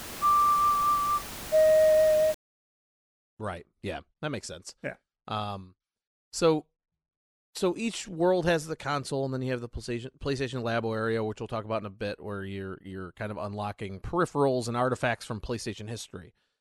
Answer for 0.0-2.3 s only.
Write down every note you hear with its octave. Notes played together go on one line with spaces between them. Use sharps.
D6
D#5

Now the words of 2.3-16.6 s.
Right. Yeah, that makes sense. Yeah. Um, so, so each world has the console, and then you have the PlayStation PlayStation Labo area, which we'll talk about in a bit, where you're you're kind of unlocking peripherals and artifacts from PlayStation history.